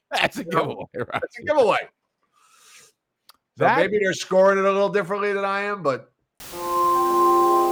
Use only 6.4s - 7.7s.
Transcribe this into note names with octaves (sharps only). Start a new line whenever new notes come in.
F3
F4
F3
C4
G#3
G4
G#3
E4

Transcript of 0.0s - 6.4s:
That's a You giveaway, right? That's a giveaway. So That- maybe they're scoring it a little differently than I am, but